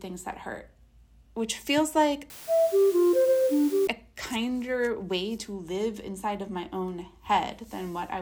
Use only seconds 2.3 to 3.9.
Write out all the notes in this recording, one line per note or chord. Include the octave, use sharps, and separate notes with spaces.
E5
G4
F4
C5
C5
D4
G4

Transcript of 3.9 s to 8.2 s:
a kinder way to live inside of my own head than what I